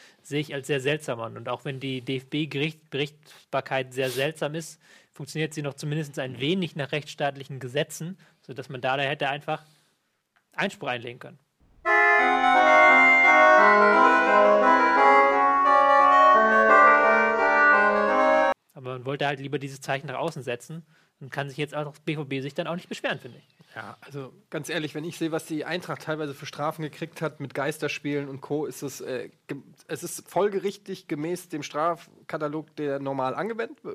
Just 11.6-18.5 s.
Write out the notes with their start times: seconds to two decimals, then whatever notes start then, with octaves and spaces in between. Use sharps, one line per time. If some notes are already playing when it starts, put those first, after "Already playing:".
11.85 F4 G#4 E5
12.19 C4 F#5
12.43 F#5
12.54 D#4 F#4
12.66 F5
12.89 C4
13.24 D#4 F#4
13.58 G#3 E5
13.80 A#4
13.92 C4 E4
14.04 B4
14.26 G#3 C5
14.44 C#5
14.61 C4 E4 B4
14.79 A#4
14.96 C#4 G#4
15.31 F#4
15.65 C#4 D5
15.88 D5
15.99 F#4
16.11 D#5
16.35 A3
16.51 C#5
16.68 D4 G4 C5
16.86 A#4
17.03 A3
17.38 D4 G4
17.72 G#3 C5
17.95 C#5
18.07 C4 D#4
18.18 C#5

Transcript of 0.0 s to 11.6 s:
sehe ich als sehr seltsam an. Und auch wenn die DFB-Berichtbarkeit sehr seltsam ist, funktioniert sie noch zumindest ein wenig nach rechtsstaatlichen Gesetzen, sodass man da hätte einfach Einspruch einlegen können.